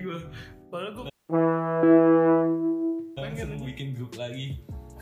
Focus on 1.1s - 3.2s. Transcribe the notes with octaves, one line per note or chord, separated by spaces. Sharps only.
E3
E4